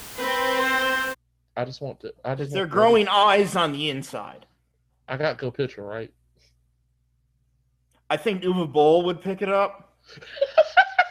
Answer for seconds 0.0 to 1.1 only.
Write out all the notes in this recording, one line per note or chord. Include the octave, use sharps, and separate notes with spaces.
C4 B4
C5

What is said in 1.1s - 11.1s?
I just want to. I just They're want to- growing eyes on the inside. I got go picture right. I think Uwe Boll would pick it up.